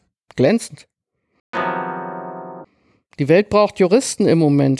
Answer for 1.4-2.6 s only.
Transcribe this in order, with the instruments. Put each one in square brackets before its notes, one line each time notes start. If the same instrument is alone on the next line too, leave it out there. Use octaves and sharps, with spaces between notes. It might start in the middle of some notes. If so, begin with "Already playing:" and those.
[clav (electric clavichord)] C3 D#3 F3 F#3 B3